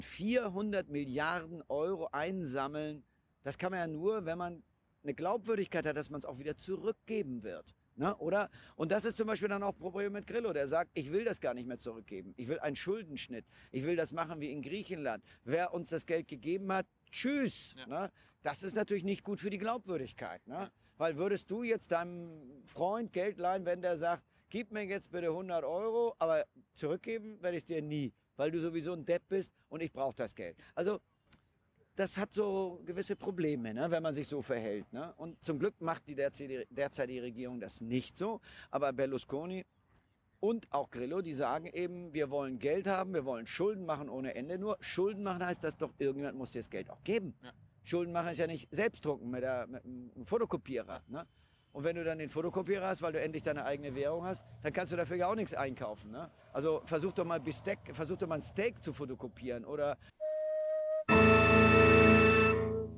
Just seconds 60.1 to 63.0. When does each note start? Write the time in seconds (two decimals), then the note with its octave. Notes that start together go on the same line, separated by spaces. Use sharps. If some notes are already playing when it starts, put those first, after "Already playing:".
60.21 D#5
61.09 E2 A2 A3 A4 E6 A6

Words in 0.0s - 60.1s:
400 Milliarden Euro einsammeln, das kann man ja nur, wenn man eine Glaubwürdigkeit hat, dass man es auch wieder zurückgeben wird. Ne, oder? Und das ist zum Beispiel dann auch Problem mit Grillo, der sagt, ich will das gar nicht mehr zurückgeben. Ich will einen Schuldenschnitt. Ich will das machen wie in Griechenland. Wer uns das Geld gegeben hat, tschüss. Ja. Ne? Das ist natürlich nicht gut für die Glaubwürdigkeit. Ne? Ja. Weil würdest du jetzt deinem Freund Geld leihen, wenn der sagt, gib mir jetzt bitte 100 Euro, aber zurückgeben werde ich dir nie, weil du sowieso ein Depp bist und ich brauche das Geld. Also das hat so gewisse Probleme, ne, wenn man sich so verhält. Ne? Und zum Glück macht die derzeitige Regierung das nicht so. Aber Berlusconi und auch Grillo, die sagen eben, wir wollen Geld haben, wir wollen Schulden machen ohne Ende. Nur Schulden machen heißt, dass doch irgendjemand muss dir das Geld auch geben. Ja. Schulden machen ist ja nicht selbst drucken mit, der, mit einem Fotokopierer. Ne? Und wenn du dann den Fotokopierer hast, weil du endlich deine eigene Währung hast, dann kannst du dafür ja auch nichts einkaufen. Ne? Also versuch doch mal Besteck, versuch doch mal ein Steak zu fotokopieren oder,